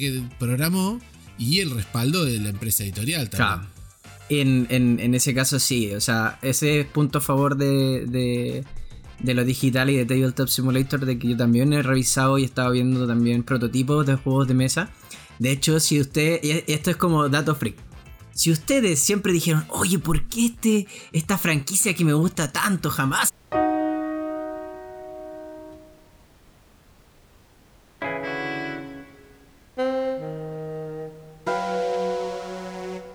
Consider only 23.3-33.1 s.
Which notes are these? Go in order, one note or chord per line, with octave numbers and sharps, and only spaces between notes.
D#4 F#4 D#5
C#3 E3 E4 G#4
D3 E4 F#4
C4
D#3
F#3 B4 F5 G5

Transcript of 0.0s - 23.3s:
que programó y el respaldo de la empresa editorial también. En, en- ese caso sí, o sea, ese es punto a favor de, de, de lo digital y de Tabletop Simulator, de que yo también he revisado y he estado viendo también prototipos de juegos de mesa. De hecho, si usted, y esto es como dato freak, si ustedes siempre dijeron, oye, ¿por qué este, esta franquicia que me gusta tanto jamás